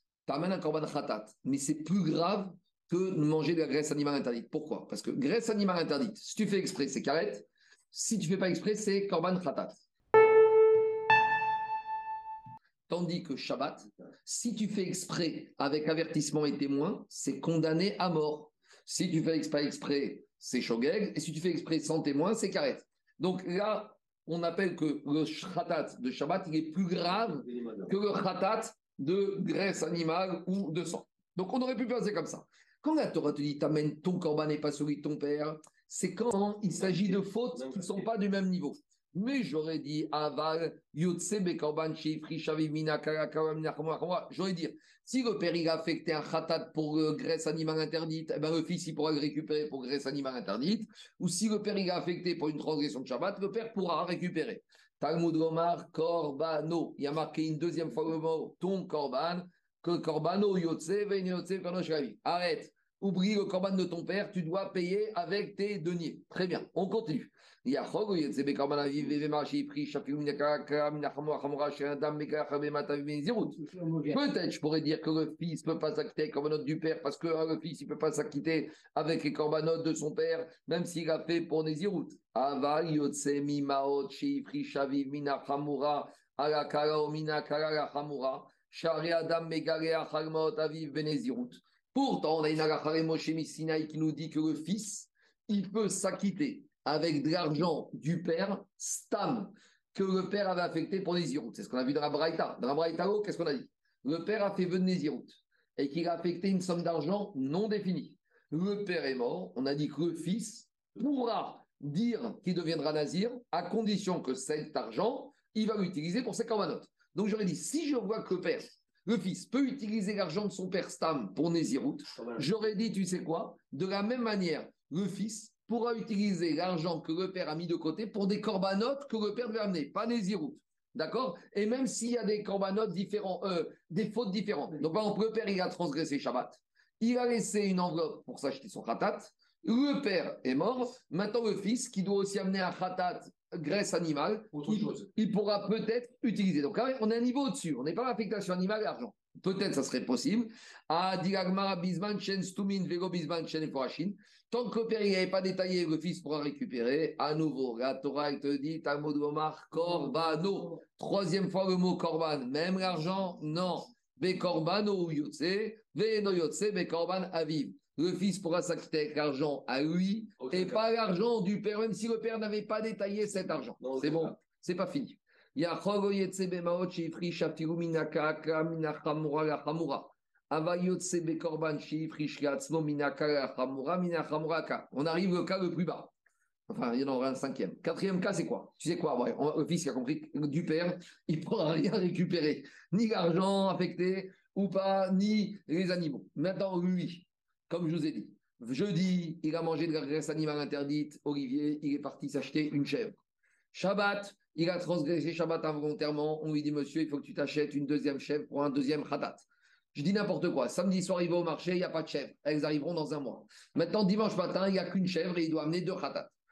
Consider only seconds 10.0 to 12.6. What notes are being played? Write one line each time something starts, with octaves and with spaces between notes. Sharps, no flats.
A4
A5